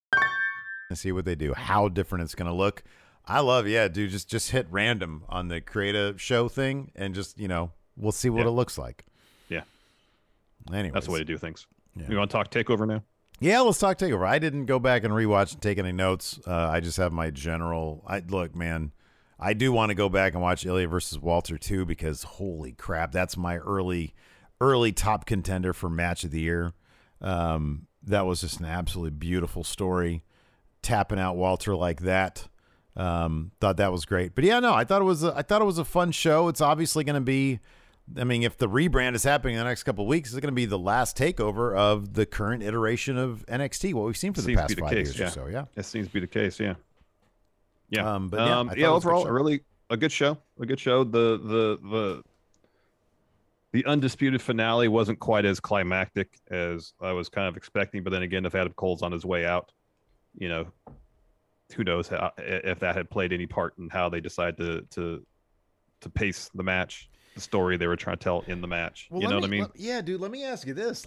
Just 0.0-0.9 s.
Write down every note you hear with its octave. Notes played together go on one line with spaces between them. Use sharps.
C#6 G6 A6